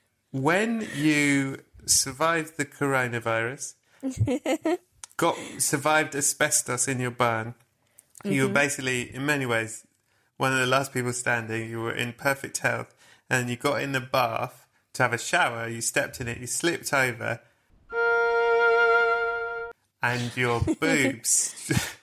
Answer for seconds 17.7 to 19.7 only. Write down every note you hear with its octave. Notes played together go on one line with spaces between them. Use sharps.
A#4 F5